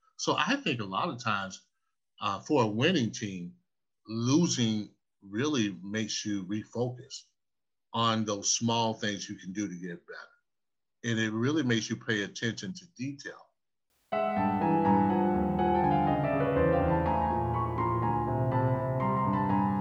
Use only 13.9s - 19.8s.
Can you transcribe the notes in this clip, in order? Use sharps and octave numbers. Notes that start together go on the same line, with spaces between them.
G#3 E5 F#5
G2 G5 A5
E3 G#5 A#5
G2 G#5 A#5
F3 F#5 G#5
D#2
F3 F#5 G#5
G5 A5
D3 G#5
F5 G5
C#3 D#5 F5
D5 E5
C#3
B4 C#5
E2 C5 D5
F5 G5
E2
A5 B5
A3 G#5 A#5
G#5 A#5
A#2
F3 B5 C#6
A#2 A#5 C6
D2 G#5 A#5
C3
C3 A5 B5
C3
G3 A#5 C6
A#5 C6
G2
A5 B5
G2 G#5 A#5